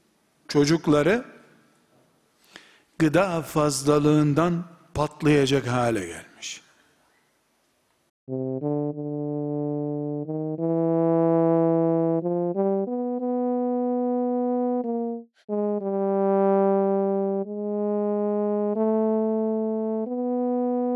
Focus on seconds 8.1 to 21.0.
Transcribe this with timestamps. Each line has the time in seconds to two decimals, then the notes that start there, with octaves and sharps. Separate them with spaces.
8.29 C3
8.62 D3
8.95 D3
10.26 D#3
10.58 E3
12.23 F3
12.55 G3
12.87 B3
13.20 B3
14.84 A#3
15.49 G#3
15.81 G3
17.46 G#3
18.76 A3
20.07 B3